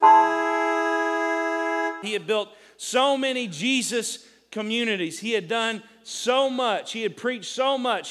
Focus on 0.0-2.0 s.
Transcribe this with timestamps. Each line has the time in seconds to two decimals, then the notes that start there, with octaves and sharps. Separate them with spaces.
0.03 E4 G#4 A5 C6